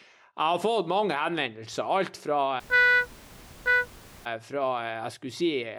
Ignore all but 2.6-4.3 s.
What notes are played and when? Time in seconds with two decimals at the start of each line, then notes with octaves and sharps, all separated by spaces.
2.72 B4
3.66 B4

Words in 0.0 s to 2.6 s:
jeg har fått mange henvendelser, alt fra,